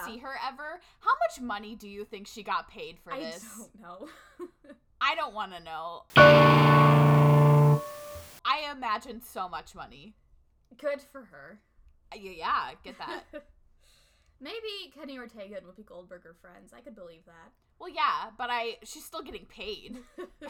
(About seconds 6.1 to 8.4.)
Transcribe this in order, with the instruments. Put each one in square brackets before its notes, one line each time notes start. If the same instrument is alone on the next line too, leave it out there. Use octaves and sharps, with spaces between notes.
[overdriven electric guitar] D3 A#3 [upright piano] D5 C#6 F#6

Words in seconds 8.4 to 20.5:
i imagine so much money Good for her. Uh, yeah, yeah get that Maybe Kenny Ortega and Whoopi Goldberg are friends. I could believe that. well yeah but i she's still getting paid I feel